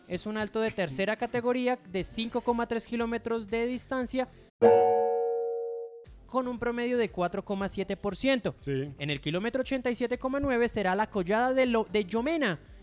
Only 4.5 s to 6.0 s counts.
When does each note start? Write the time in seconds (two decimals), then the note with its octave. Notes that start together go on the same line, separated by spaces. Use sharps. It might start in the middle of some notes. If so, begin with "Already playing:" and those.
4.61 A#4 C5 C#5 E5 F#5 A5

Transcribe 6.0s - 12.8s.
con un promedio de 4,7%. Sí. En el kilómetro 87,9 será la collada de, lo, de Yomena,